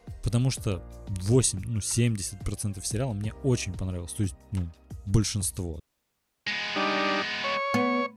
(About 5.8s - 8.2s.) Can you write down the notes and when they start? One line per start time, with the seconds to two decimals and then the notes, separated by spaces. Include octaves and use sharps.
6.47 G#3 B3
6.76 G3 D4 D#4
7.44 C#5
7.74 B3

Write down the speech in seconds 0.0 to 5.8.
Потому что 8, ну 70% сериала мне очень понравилось. То есть, ну, большинство,